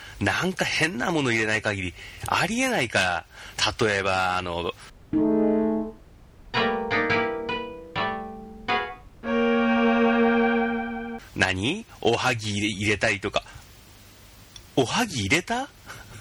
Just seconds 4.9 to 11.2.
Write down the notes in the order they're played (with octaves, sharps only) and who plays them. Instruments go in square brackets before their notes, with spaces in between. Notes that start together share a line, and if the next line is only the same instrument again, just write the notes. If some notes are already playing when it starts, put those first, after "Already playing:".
[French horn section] G#3 A3 [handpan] D#4
[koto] G3 A3 A#3 B4 A#5
A#3 D4 D#4
A#3 E4 G4 B4 F5
B4
G3 A3
F#4 G#4 B4 F5
[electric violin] A#3 G5 [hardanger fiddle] A#4 C#5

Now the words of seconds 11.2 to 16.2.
何？おはぎ入れたりとか、おはぎ入れた？